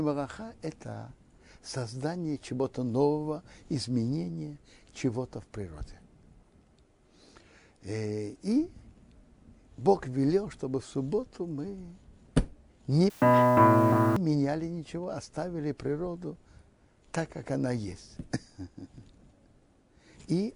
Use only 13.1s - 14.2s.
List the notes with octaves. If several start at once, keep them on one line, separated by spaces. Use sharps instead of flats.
B2
A2
A2